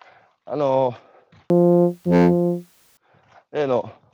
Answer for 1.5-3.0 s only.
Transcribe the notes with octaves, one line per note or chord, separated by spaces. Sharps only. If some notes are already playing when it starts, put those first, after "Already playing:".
Already playing: F3
F2 F3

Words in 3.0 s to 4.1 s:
例の